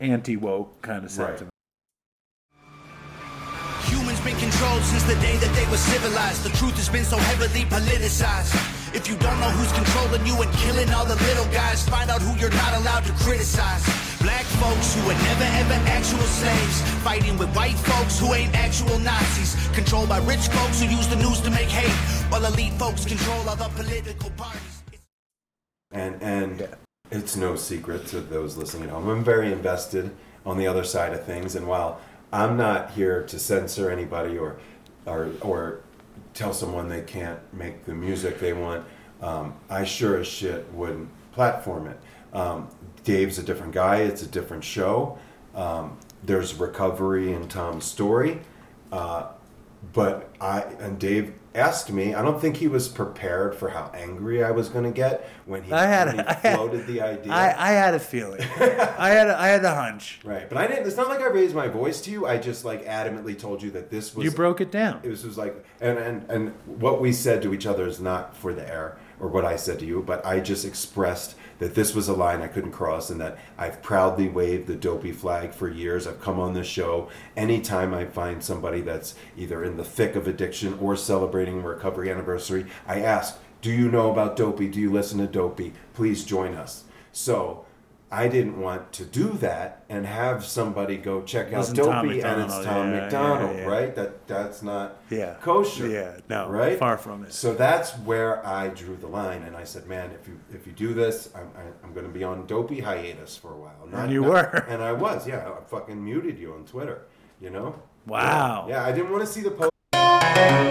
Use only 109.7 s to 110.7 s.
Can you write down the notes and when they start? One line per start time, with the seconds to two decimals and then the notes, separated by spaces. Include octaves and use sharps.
109.93 F4
110.21 E3
110.35 F#3
110.49 C#3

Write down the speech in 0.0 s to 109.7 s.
Anti woke kind of Right. sentiment. Humans been controlled since the day that they were civilized. The truth has been so heavily politicized. If you don't know who's controlling you and killing all the little guys, find out who you're not allowed to criticize. Black folks who were never ever actual slaves, fighting with white folks who ain't actual Nazis, controlled by rich folks who use the news to make hate, while elite folks control other political parties. and and it's no secret to those listening at home. I'm very invested on the other side of things, and while I'm not here to censor anybody or or or tell someone they can't make the music they want, um, I sure as shit wouldn't platform it. Um, Dave's a different guy. It's a different show. Um, there's recovery in Tom's story. Uh, but I and Dave asked me. I don't think he was prepared for how angry I was going to get when he, I had- when he I had- floated the idea. I, I had a feeling. I had a, I had a hunch. right, but I didn't. It's not like I raised my voice to you. I just like adamantly told you that this was. You broke it down. It was, was like, and, and and what we said to each other is not for the air, or what I said to you, but I just expressed that this was a line I couldn't cross, and that I've proudly waved the dopey flag for years. I've come on this show anytime I find somebody that's either in the thick of addiction or celebrating a recovery anniversary. I ask, "Do you know about Dopey? Do you listen to Dopey? Please join us." So. I didn't want to do that and have somebody go check out Dopey and it's Tom yeah, MacDonald, yeah, yeah. right? That that's not Yeah. kosher. Yeah, no, right? far from it. So that's where I drew the line, and I said, "Man, if you if you do this, I'm I, I'm going to be on dopey hiatus for a while." And you were. and I was. Yeah, I fucking muted you on Twitter. You know. Wow. Yeah, I didn't want to see the post.